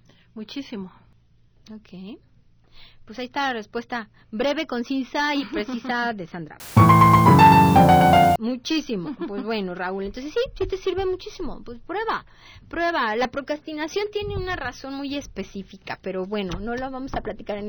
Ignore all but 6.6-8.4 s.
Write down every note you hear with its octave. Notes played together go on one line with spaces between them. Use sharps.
A2 E3 C#6
C6
C6
C6
F#2 C#3 E3 B5
A5
A5
F2 D3 F3 G5
F#5
F#5
F5